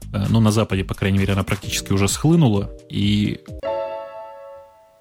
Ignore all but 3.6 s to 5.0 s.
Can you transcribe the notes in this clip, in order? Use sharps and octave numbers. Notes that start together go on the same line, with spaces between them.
C#5 E5 A5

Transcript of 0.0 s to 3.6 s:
ну, на Западе, по крайней мере, она практически уже схлынула, и,